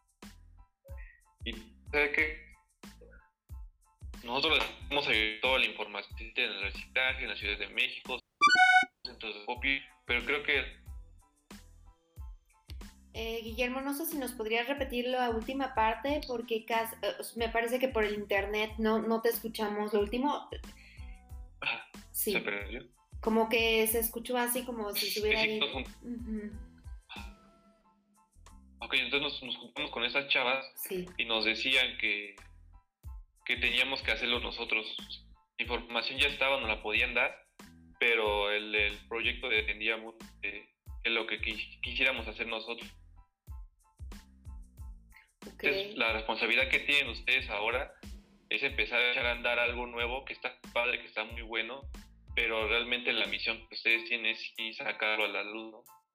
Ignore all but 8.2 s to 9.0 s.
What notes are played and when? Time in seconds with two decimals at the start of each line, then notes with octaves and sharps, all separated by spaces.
8.42 D6
8.49 F#6
8.56 F#5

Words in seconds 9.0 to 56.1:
centros de acopio, pero creo que eh, Guillermo, no sé si nos podrías repetir la última parte porque eh, me parece que por el internet no, no te escuchamos. Lo último... Sí. ¿Se perdió? Como que se escuchó así como si estuviera ahí. Ok, entonces nos, juntamos con esas chavas y nos decían que, que teníamos que hacerlo nosotros. La información ya estaba, nos la podían dar, pero el, el proyecto dependía mucho de, lo que quisiéramos hacer nosotros. Entonces, la responsabilidad que tienen ustedes ahora es empezar a echar a andar algo nuevo que está padre, que está muy bueno, pero realmente la misión que ustedes tienen es sacarlo a la luz, ¿no?